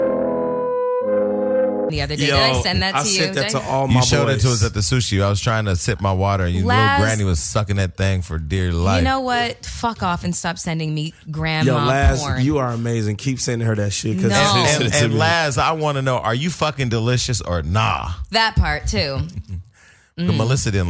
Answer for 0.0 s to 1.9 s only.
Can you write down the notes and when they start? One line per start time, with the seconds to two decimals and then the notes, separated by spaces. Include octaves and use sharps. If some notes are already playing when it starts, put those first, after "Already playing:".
Already playing: E2 C3 E3 G#3 C5
0.23 B4
1.01 G#2 G#3 B3 C5